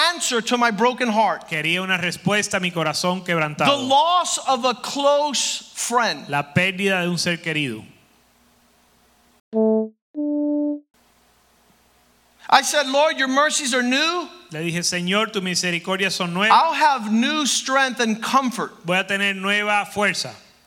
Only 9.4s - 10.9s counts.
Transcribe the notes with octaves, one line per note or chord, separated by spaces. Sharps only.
A3
D4